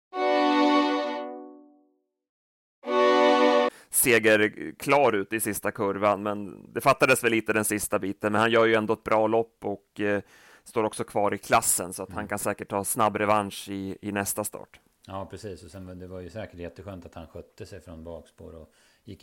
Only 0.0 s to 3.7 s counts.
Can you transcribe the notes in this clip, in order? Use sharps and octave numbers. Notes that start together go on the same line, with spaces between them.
B3 D4 F#4
B3 D4 F#4 D5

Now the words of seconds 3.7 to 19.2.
segerklar ut i sista kurvan, men det fattades väl lite den sista biten. Men han gör ju ändå ett bra lopp och eh, står också kvar i klassen så att mm. han kan säkert ta snabb revansch i, i nästa start. Ja, precis. Och sen det var ju säkert jätteskönt att han skötte sig från bakspår och gick